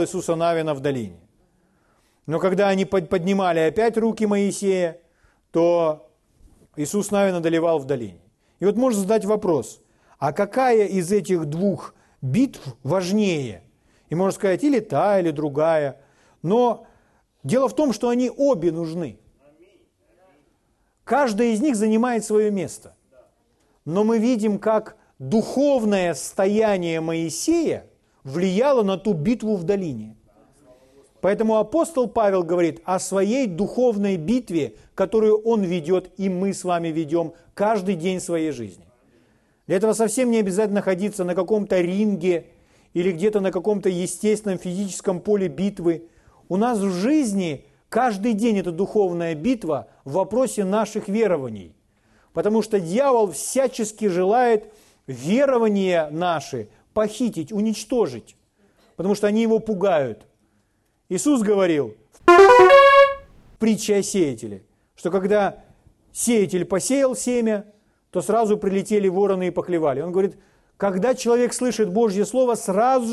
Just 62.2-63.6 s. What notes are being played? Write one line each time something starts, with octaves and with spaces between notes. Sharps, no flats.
F4
G4
B4
F#4
C#5